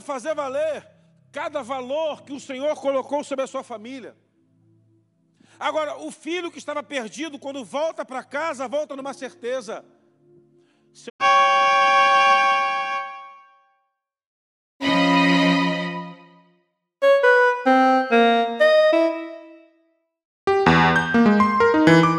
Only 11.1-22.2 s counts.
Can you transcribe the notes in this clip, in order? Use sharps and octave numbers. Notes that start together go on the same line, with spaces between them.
C#5 G5
F3 C#4 D#5 B5
C#5
B4
C4
A#3
D#5
E4
G4
E2
G6
A#3
G#3
C6
A#4
D#4
E3
D6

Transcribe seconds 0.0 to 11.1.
fazer valer cada valor que o Senhor colocou sobre a sua família. Agora, o filho que estava perdido, quando volta para casa, volta numa certeza: se